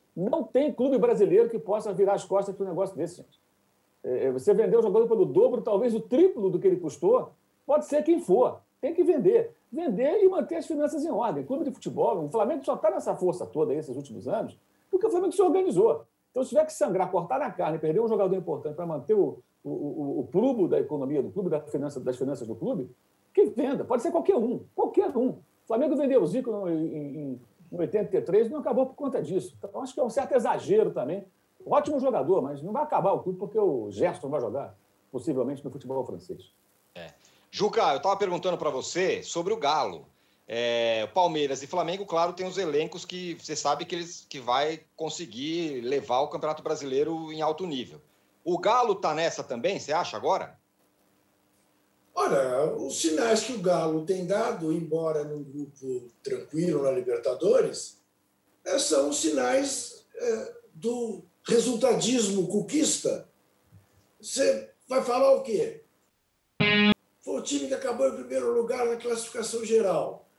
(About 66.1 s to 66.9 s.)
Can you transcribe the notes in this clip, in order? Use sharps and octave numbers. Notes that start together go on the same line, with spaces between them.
G#3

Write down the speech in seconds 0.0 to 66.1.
Não tem clube brasileiro que possa virar as costas para um negócio desse, gente. É, é, você vender o jogador pelo dobro, talvez o triplo do que ele custou, pode ser quem for. Tem que vender. Vender e manter as finanças em ordem. Clube de futebol, o Flamengo só está nessa força toda aí, esses últimos anos, porque o Flamengo se organizou. Então, se tiver que sangrar, cortar na carne, perder um jogador importante para manter o, o, o, o da economia do clube, da finança, das finanças do clube, que venda. Pode ser qualquer um. Qualquer um. O Flamengo vendeu o Zico em, em, em 83 e não acabou por conta disso. Então, acho que é um certo exagero também Ótimo jogador, mas não vai acabar o clube porque o Gerson vai jogar, possivelmente, no futebol francês. É. Juca, eu estava perguntando para você sobre o Galo. É, Palmeiras e Flamengo, claro, tem os elencos que você sabe que eles que vai conseguir levar o Campeonato Brasileiro em alto nível. O Galo está nessa também, você acha agora? Olha, os sinais que o Galo tem dado, embora num grupo tranquilo na Libertadores, é, são os sinais é, do resultadismo cuquista, você vai falar o quê?